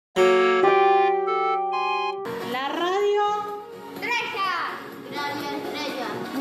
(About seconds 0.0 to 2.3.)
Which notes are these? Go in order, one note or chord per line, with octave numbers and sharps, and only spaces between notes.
F#3 A#3 A4 C#5
F4 G4 G5
A4
G#5 C6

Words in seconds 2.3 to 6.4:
La radio. Estrella. Radio Estrella.